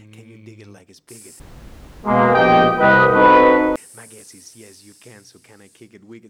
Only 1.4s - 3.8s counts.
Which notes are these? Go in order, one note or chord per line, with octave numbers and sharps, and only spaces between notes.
B2 G#3 A#3
A#1 B3 G4 D#5 G5
C2 B4 D#5
C4 D#4 F#4 A4 B4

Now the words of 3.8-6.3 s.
My guess is yes, you can, so can I kick it wicked?